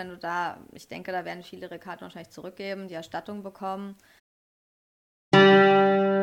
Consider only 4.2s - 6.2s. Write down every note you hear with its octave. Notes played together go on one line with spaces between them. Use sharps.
G3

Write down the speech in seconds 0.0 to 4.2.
Wenn du da, ich denke, da werden viele ihre Karten wahrscheinlich zurückgeben, die Erstattung bekommen.